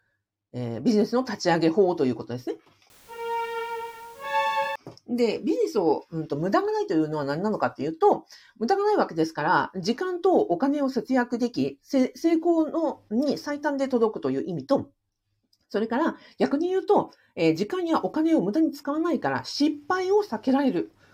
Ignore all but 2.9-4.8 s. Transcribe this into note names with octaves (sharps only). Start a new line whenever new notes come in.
A#4
C#5 A5